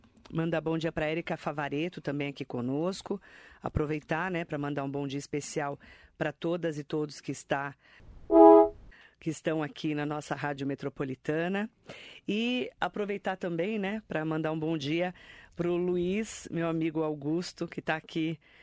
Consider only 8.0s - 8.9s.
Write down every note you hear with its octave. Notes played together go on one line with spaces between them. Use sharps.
E4 G#4